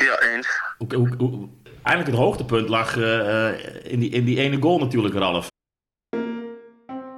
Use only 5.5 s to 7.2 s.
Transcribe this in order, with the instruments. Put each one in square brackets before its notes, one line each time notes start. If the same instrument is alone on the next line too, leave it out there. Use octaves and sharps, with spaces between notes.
[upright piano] A#3
C4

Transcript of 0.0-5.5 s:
Ja, eens. Hoe, hoe, hoe- eigenlijk het hoogtepunt lag eh, eh, in, die, in die ene goal natuurlijk, Ralf.